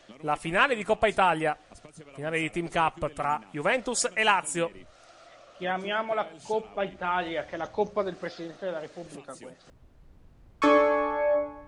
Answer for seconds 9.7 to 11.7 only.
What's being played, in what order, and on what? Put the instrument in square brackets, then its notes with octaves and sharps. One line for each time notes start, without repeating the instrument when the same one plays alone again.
[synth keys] D4 A4 G#5 C#6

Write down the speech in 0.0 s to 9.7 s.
la finale di Coppa Italia, finale di Team Cup tra Juventus e Lazio. Chiamiamola Coppa Italia, che è la Coppa del Presidente della Repubblica questa.